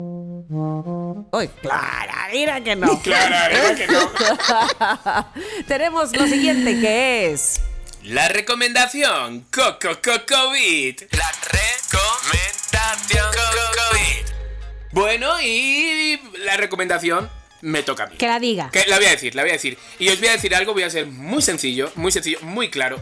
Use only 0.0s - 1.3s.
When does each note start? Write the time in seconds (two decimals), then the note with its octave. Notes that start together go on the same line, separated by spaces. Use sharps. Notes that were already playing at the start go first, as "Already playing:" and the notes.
Already playing: F3
0.48 D#3
0.84 F3
1.14 G#3